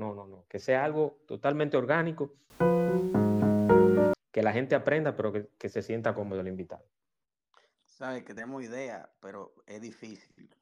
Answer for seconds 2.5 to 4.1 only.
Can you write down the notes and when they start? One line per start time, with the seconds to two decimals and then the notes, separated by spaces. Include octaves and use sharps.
2.60 F3 B4
2.88 F#3
3.15 G#2
3.42 G#2
3.69 F#3 A#4
3.97 D4